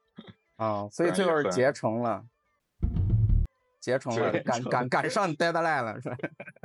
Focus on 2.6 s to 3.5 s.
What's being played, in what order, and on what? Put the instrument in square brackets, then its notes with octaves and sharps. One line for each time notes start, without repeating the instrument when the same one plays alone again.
[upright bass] A#3 B3
F#2 D#4
A2
D#1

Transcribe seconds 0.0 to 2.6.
啊， 所以最后是结成了，